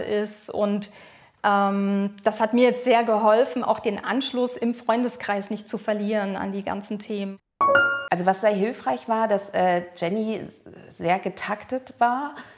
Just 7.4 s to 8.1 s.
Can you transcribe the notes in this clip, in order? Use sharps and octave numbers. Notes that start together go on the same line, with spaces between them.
C#6
C#5
F6